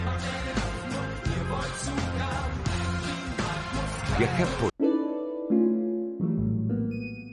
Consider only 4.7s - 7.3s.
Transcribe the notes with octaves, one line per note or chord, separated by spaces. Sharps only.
C#4 D#4 E4 A4 B4 D5
A3 C#4 F4
E3 F#3 G3 A3
A#1 A2
A#3 B3
D#7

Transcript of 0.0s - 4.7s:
man den Affen, ihr wollt Zugang. Viajar por